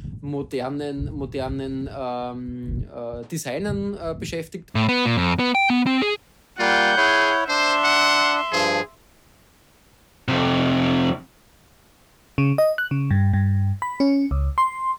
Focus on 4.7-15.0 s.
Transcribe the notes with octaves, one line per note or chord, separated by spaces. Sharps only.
A2
B3
A#2
F2
B3
G5
B3
C4
G#4
G3 A#3 F4 F#5 G6
E4 G#4 C#5
D4 C5 E5 C6
F#5
G2 F3 G#4
F2 C3
C#3
D#5
F#6
C#3
G2
G2
B5
C#4
C#2
C6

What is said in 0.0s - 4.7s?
modernen, modernen ähm, äh, Designern äh, beschäftigt.